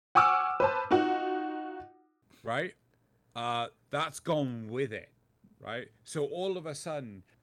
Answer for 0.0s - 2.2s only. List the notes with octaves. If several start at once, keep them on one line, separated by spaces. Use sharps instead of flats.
F#5 G#5 C#6 D6 E6 F6
B4 C5 A5
D#4 F4 F#4 F#5